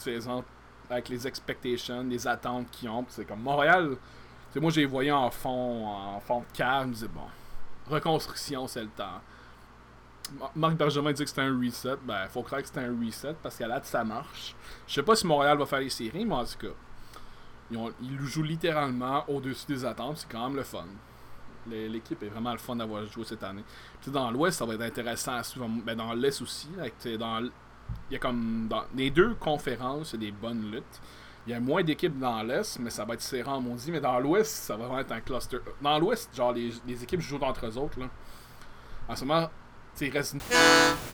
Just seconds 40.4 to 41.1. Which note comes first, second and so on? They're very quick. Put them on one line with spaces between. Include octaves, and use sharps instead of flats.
B3 E3 D3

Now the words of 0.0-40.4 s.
de saison avec les expectations, les attentes qu'ils ont. C'est comme Montréal, moi j'ai voyé en fond, en fond de cave, je me disais bon, reconstruction c'est le temps. Marc Bergevin dit que c'était un reset, ben faut croire que c'était un reset parce qu'à là ça marche. Je sais pas si Montréal va faire les séries, mais en tout cas, ils jouent littéralement au-dessus des attentes, c'est quand même le fun. L'équipe est vraiment le fun d'avoir joué cette année. dans l'Ouest, ça va être intéressant à suivre. Ben, dans l'Est aussi. dans, il y a comme dans les deux conférences, il y a des bonnes luttes. Il y a moins d'équipes dans l'Est, mais ça va être serrant, mon dit. Mais dans l'Ouest, ça va vraiment être un cluster. Dans l'Ouest, genre, les, équipes jouent entre eux autres. Là. En ce moment, il reste une